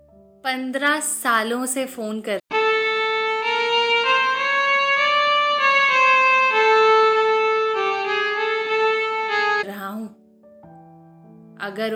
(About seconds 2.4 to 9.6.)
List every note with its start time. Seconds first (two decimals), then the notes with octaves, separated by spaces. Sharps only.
2.51 A4
3.44 A#4
4.05 C5
4.36 C#5
4.98 D5
5.59 C#5
5.90 C5
6.52 A4
7.14 A4
7.75 G4
8.06 G#4
8.37 A4
8.68 A4
9.30 G#4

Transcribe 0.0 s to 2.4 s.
पंद्रह सालों से फ़ोन कर